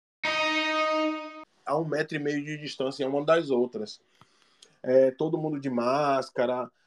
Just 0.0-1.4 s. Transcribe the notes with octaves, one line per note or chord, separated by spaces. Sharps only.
D#4 D#5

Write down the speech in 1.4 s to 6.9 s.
a um metro e meio de distância uma das outras. É, todo mundo de máscara.